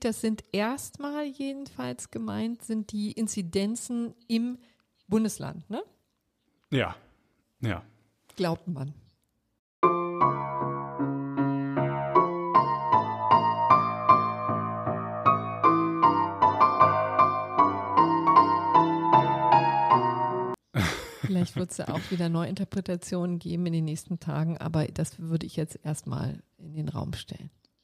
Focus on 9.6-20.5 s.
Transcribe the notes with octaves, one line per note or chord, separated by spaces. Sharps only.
F3 C6 D6
C#2 B5 C#6
C#2
C#3
C#3
C#2
F3 B5 C#6
C#2 A#5 C6
A1 A5 B5
A1 A#5 C6
A1 C6 D6
A1 C6 D6
A1
A1
A1 C#6 D#6
E3 C6 D6
G2 A#5 C6
G#1 A5 B5
C6 D6
G#1 C6 D6
G#1 C6 D6
G2 B5 C#6
E3 A#5 C6
C#6
G2 A#5 C6
E3 A5 B5
C#2 A5 B5
C#2 G#5 A#5
B2 A#5 C6
F#3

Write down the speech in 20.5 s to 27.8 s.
Vielleicht wird es ja auch wieder Neuinterpretationen geben in den nächsten Tagen, aber das würde ich jetzt erstmal in den Raum stellen.